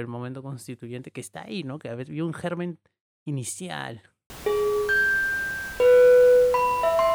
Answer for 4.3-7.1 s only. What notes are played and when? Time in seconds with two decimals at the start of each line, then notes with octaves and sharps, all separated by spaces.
4.46 G#4
4.89 G6
5.80 B4
6.54 B5
6.83 E5
6.99 C6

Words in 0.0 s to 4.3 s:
el momento constituyente que está ahí, ¿no? Que había un germen inicial